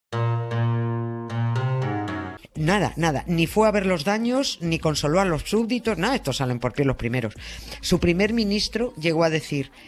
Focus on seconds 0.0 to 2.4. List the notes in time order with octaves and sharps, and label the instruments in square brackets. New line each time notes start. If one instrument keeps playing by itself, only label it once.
[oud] A#2
A#2
A#2
C3
G#2
F#2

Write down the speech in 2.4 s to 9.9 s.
Nada, nada. Ni fue a ver los daños, ni consoló a los súbditos, nada. Estos salen por pie los primeros. Su primer ministro llegó a decir: